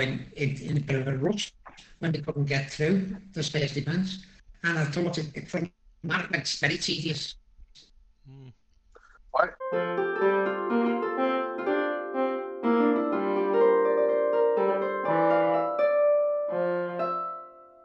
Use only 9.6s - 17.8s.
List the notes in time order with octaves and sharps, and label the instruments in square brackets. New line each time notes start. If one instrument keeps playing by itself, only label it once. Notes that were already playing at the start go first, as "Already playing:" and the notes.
Already playing: [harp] C5
[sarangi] F3 [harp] A4
[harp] G4
A4
[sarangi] G3 [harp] G4
[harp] F4
[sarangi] A#3 [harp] F4
[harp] F4
A4
[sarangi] C4
[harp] F4
[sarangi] D4 [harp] G4
[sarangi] C4
[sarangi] A#3 [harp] E4
[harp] D4
E4
[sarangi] G3 [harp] F4
[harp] G4
A#4
C5
D5
D5
C5
A#4
[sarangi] G3 [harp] A4
[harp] C5
[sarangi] E3 [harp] D5
[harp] F5
E5
D5
[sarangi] F3
[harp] E5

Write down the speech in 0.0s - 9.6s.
in, in, in a bit of a rush when they couldn't get through the Spurs defence. And I thought it, it from that very tedious. I,